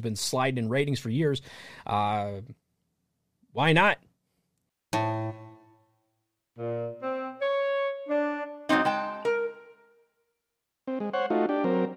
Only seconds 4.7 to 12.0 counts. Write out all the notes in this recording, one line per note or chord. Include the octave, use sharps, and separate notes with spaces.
A2
A#2
C4
C#5
D4
G#2 F3 F#3 C4 D#4
G#3 G5 A5
A#4
C4
G#3
C5 C#5 F#5
A3 D#4 F4 F#4
D4 G4
F#3 C4 A#4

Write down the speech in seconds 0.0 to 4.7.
been sliding in ratings for years. Uh, why not?